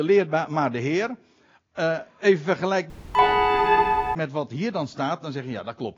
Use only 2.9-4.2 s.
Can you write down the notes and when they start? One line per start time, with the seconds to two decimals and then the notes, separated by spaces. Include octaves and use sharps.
3.15 G#4 F#5 A5 B5